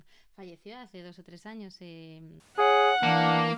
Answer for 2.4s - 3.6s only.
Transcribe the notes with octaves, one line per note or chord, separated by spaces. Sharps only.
G#4 C#5 F#5
E3 A#3 D4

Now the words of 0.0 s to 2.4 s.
falleció hace dos o tres años eh,